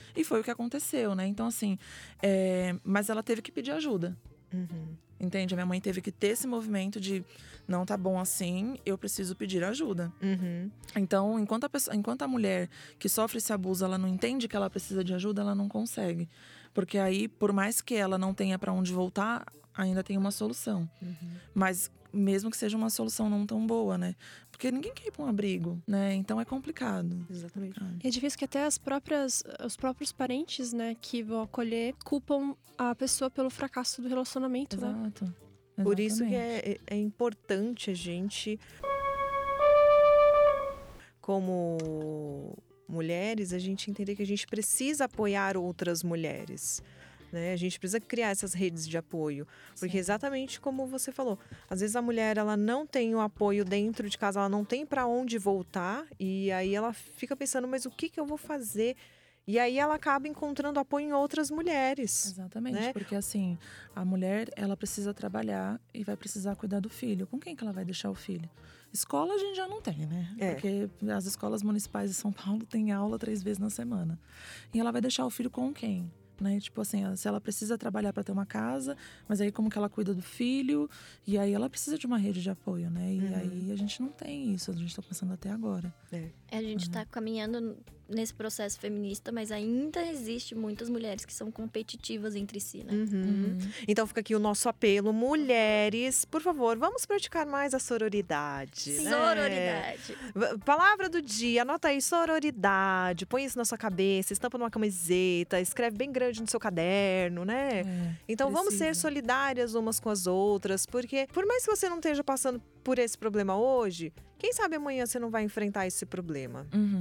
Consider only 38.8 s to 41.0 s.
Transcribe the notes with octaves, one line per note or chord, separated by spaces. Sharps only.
C#5
D5
D5
C#5